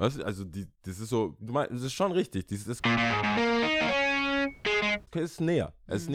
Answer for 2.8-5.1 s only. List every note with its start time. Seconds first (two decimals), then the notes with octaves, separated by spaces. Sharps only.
2.85 A#2
2.98 A#2
3.11 G#2
3.24 G#2
3.37 A#3
3.63 D#4
3.81 A#3
3.89 C#4
4.66 G#3
4.82 G#3